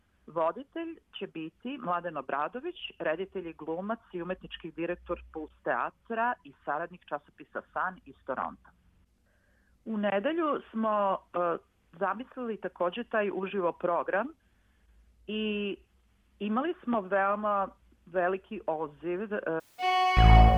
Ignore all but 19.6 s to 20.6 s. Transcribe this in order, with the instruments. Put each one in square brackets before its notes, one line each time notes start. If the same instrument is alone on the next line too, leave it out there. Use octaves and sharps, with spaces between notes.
[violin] F#4
[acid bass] A1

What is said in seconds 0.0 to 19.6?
Voditelj će biti Mladen Obradović, reditelj i glumac i umetnički direktor Puls teatra i saradnik časopisa San iz Toronto. U nedelju smo uh, zamislili takođe taj uživo program i imali smo veoma veliki odziv uh,